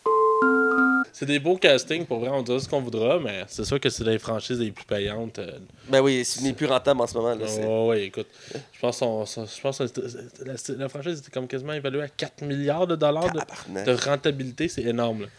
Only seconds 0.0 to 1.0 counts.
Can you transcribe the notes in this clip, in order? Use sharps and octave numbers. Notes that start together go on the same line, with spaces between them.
A4 C6
C4 F6
D#6
C4 F6